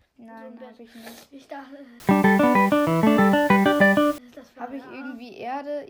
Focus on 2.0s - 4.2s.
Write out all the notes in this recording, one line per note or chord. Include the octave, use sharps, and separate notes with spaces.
G3 D4
G3 A4
B3 D4
G3 B4
D4
E3
A3 D4
G3 A4
D4
G3 B4
D4 G4
G3 D5
D4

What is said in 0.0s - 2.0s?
Nein, so habe ich nicht. Ich dachte,